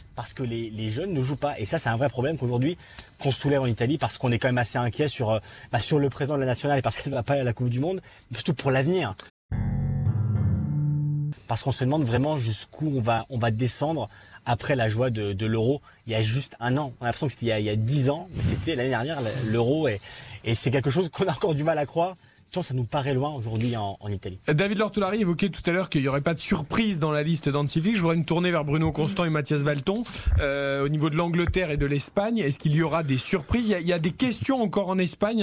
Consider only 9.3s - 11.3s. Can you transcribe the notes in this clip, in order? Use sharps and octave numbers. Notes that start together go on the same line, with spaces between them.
F#1 A2
G#2 B2
F2 G#2 C#3 F3
D3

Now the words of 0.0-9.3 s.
parce que les, les jeunes ne jouent pas. Et ça, c'est un vrai problème qu'aujourd'hui, qu'on se soulève en Italie, parce qu'on est quand même assez inquiet sur, euh, bah, sur le présent de la nationale et parce qu'elle ne va pas aller à la Coupe du Monde, surtout pour l'avenir,